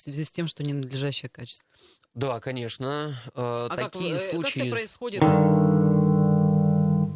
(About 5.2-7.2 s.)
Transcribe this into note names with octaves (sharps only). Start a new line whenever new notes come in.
G2 D3 D#3